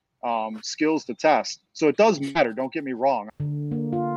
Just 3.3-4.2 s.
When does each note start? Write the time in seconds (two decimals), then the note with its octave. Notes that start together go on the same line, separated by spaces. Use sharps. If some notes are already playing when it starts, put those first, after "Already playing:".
3.40 D3
3.71 A#3
3.93 F4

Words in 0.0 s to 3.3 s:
um, skills to test. So it does matter. Don't get me wrong.